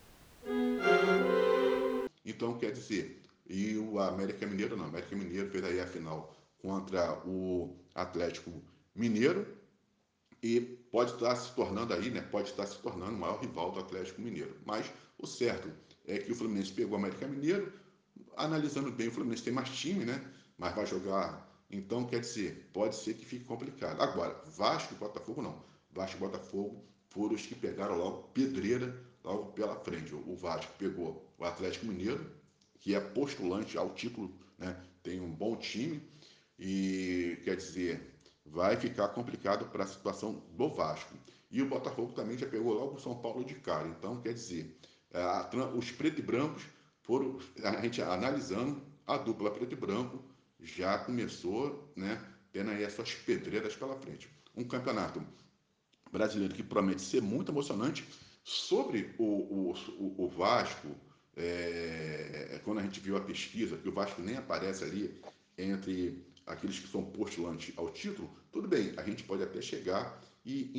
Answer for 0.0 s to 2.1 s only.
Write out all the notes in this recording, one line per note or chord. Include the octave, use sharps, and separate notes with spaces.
B3 G#4
F3 F#3 G4 G#4 F5
C4 G4 A4 B4 C5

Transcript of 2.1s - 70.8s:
Então, quer dizer, e o América Mineiro não, o América Mineiro fez aí a final contra o Atlético Mineiro e pode estar se tornando aí, né? Pode estar se tornando o maior rival do Atlético Mineiro. Mas o certo é que o Fluminense pegou o América Mineiro, analisando bem, o Fluminense tem mais time, né? Mas vai jogar. Então, quer dizer, pode ser que fique complicado. Agora, Vasco e Botafogo não. Vasco e Botafogo foram os que pegaram logo pedreira logo pela frente. O Vasco pegou o Atlético Mineiro, que é postulante ao título, né? Tem um bom time e quer dizer, vai ficar complicado para a situação do Vasco. E o Botafogo também já pegou logo o São Paulo de cara. Então, quer dizer, a, os preto e brancos foram, a gente analisando, a dupla preto e branco já começou, né, tendo aí as suas pedreiras pela frente. Um campeonato brasileiro que promete ser muito emocionante. Sobre o, o, o Vasco, é, quando a gente viu a pesquisa, que o Vasco nem aparece ali entre aqueles que são postulantes ao título, tudo bem, a gente pode até chegar e